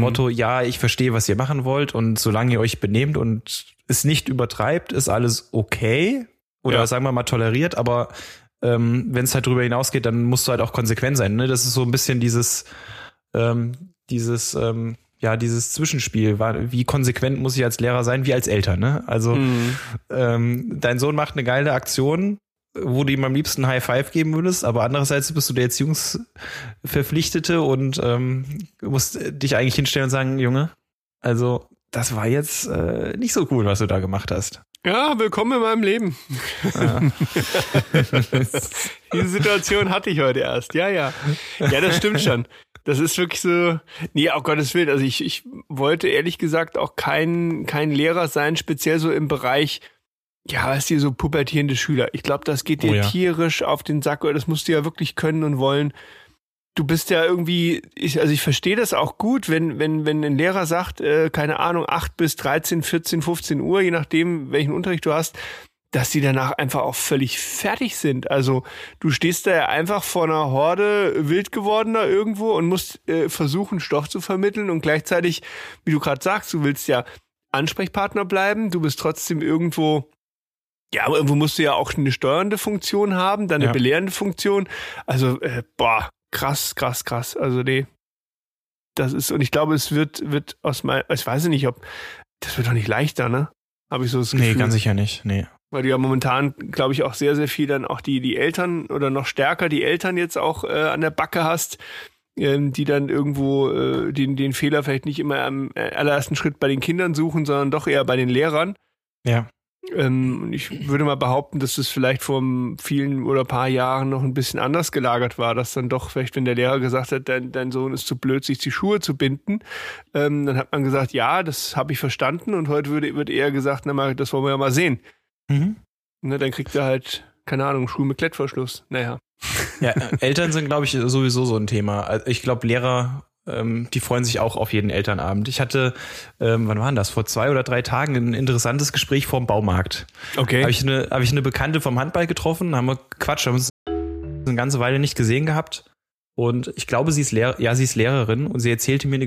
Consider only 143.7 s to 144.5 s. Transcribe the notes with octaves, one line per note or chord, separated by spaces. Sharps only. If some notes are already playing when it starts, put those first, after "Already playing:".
D2 E4 G#4
D3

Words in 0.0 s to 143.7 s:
Motto, ja, ich verstehe, was ihr machen wollt und solange ihr euch benehmt und es nicht übertreibt, ist alles okay. Oder Ja. sagen wir mal toleriert, aber ähm, wenn es halt drüber hinausgeht, dann musst du halt auch konsequent sein. Ne? Das ist so ein bisschen dieses, ähm, dieses, ähm, ja, dieses Zwischenspiel. War- Wie konsequent muss ich als Lehrer sein, wie als Eltern, ne? Also mh. ähm, dein Sohn macht eine geile Aktion, wo du ihm am liebsten High Five geben würdest, aber andererseits bist du der Erziehungsverpflichtete und ähm, musst dich eigentlich hinstellen und sagen, Junge, also das war jetzt äh, nicht so cool, was du da gemacht hast. Ja, willkommen in meinem Leben. Ja. Diese Situation hatte ich heute erst. Ja, ja. Ja, das stimmt schon. Das ist wirklich so. Nee, auf Gottes Willen. Also ich, ich wollte ehrlich gesagt auch kein, kein Lehrer sein, speziell so im Bereich, ja, was die so pubertierende Schüler. Ich glaube, das geht dir oh ja. tierisch auf den Sack, oder das musst du ja wirklich können und wollen du bist ja irgendwie, ich, also ich verstehe das auch gut, wenn, wenn, wenn ein Lehrer sagt, äh, keine Ahnung, acht bis 13, 14, 15 Uhr, je nachdem, welchen Unterricht du hast, dass die danach einfach auch völlig fertig sind. Also du stehst da ja einfach vor einer Horde wild gewordener irgendwo und musst äh, versuchen, Stoff zu vermitteln und gleichzeitig, wie du gerade sagst, du willst ja Ansprechpartner bleiben, du bist trotzdem irgendwo ja, aber irgendwo musst du ja auch eine steuernde Funktion haben, dann eine ja. belehrende Funktion. Also, äh, boah, krass, krass, krass. Also nee, das ist, und ich glaube, es wird, wird aus meinem, ich weiß nicht, ob, das wird doch nicht leichter, ne? Habe ich so das Gefühl. Nee, ganz sicher nicht, nee. Weil du ja momentan, glaube ich, auch sehr, sehr viel dann auch die, die Eltern oder noch stärker die Eltern jetzt auch äh, an der Backe hast, ähm, die dann irgendwo äh, den, den Fehler vielleicht nicht immer am äh, allerersten Schritt bei den Kindern suchen, sondern doch eher bei den Lehrern. Ja. Ähm, ich würde mal behaupten, dass das vielleicht vor vielen oder paar Jahren noch ein bisschen anders gelagert war, dass dann doch vielleicht, wenn der Lehrer gesagt hat, dein, dein Sohn ist zu blöd, sich die Schuhe zu binden, ähm, dann hat man gesagt, ja, das habe ich verstanden und heute würde, wird eher gesagt, na mal, das wollen wir ja mal sehen. Mhm. Ne, dann kriegt er halt, keine Ahnung, Schuhe mit Klettverschluss. Naja. Ja, Eltern sind, glaube ich, sowieso so ein Thema. Also ich glaube, Lehrer ähm, die freuen sich auch auf jeden Elternabend. Ich hatte, ähm, wann war das? Vor zwei oder drei Tagen ein interessantes Gespräch vorm Baumarkt. Okay. Habe ich, eine, hab ich eine Bekannte vom Handball getroffen, haben wir Quatsch, haben uns